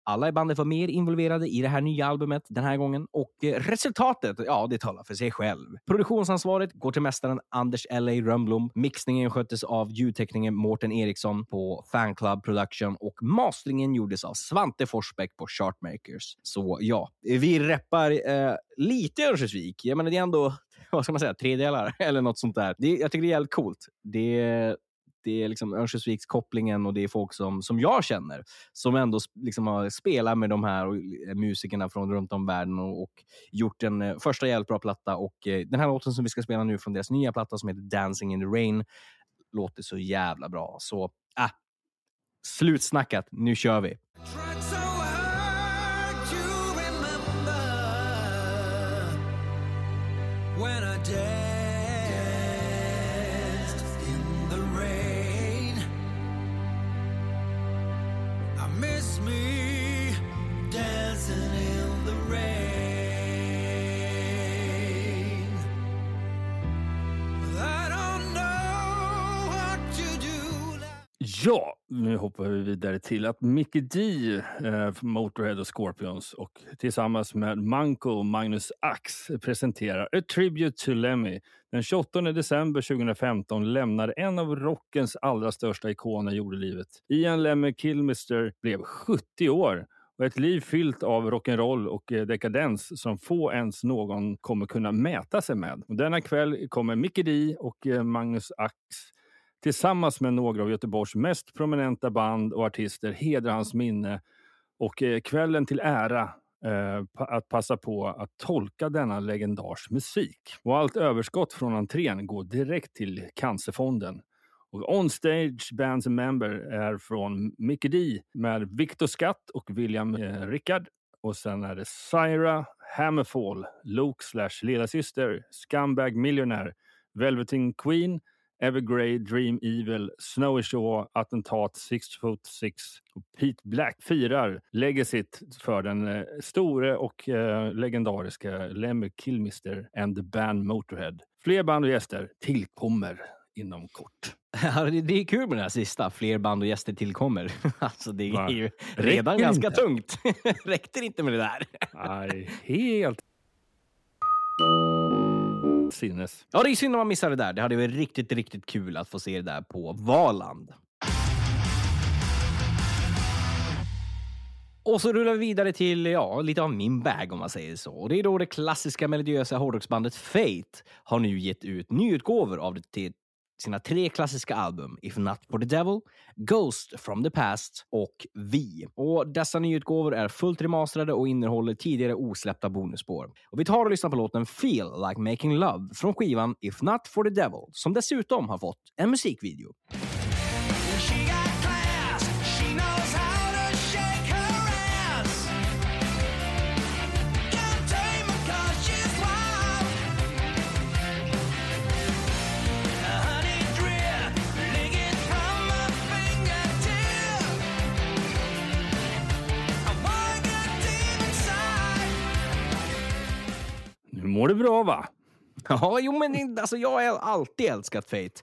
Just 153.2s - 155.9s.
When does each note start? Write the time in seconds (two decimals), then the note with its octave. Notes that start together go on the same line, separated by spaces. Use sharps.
154.22 D#6
154.59 E2 D#6 F#7
155.09 G#1
155.63 D2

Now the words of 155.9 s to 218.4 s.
sinnes. Ja, det är synd om man missade det där. Det hade varit riktigt, riktigt kul att få se det där på Valand. Och så rullar vi vidare till ja, lite av min bag om man säger så. Och det är då det klassiska melodiösa hårdrocksbandet Fate har nu gett ut nyutgåvor av det till sina tre klassiska album If Not For The Devil, Ghost From The Past och Vi. Och dessa nyutgåvor är fullt remasterade och innehåller tidigare osläppta bonusspår. Och vi tar och lyssnar på låten Feel Like Making Love från skivan If Not For The Devil, som dessutom har fått en musikvideo. Mår du bra va? Ja, jo, men alltså, jag har alltid älskat Fate.